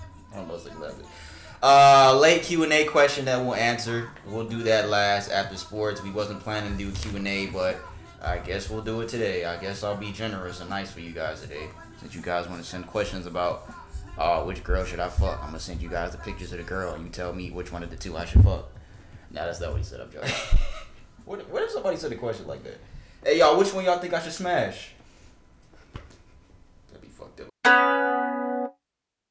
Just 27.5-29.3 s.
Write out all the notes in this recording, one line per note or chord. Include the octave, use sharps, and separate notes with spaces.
B3 C#4 B4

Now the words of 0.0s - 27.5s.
I don't know. Uh, late Q and A question that we'll answer. We'll do that last after sports. We wasn't planning to do Q and A, but I guess we'll do it today. I guess I'll be generous and nice for you guys today, since you guys want to send questions about uh, which girl should I fuck. I'm gonna send you guys the pictures of the girl, and you tell me which one of the two I should fuck. Nah, that's not what he said. I'm joking. what, what if somebody said a question like that? Hey y'all, which one y'all think I should smash? That'd be fucked up.